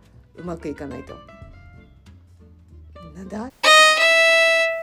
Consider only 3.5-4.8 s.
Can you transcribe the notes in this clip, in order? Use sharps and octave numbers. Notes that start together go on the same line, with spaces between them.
D#5
E5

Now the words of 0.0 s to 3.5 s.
うまくいかないと。なんだ？